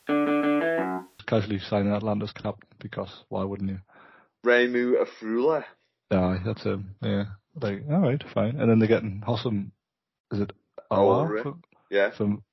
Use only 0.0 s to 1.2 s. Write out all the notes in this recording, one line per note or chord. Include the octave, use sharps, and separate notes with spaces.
D3
D3
D3
E3
F#2